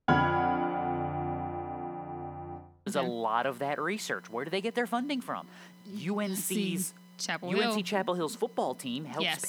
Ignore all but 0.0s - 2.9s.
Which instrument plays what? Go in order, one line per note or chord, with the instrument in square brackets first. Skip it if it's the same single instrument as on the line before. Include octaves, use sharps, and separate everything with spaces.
[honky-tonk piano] F2 D3 F#5 B5 F6 G#6